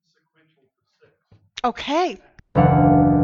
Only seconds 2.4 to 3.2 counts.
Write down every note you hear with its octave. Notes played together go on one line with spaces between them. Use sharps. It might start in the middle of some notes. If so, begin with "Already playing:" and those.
F#1 D#2 E3 D4 F5 F#5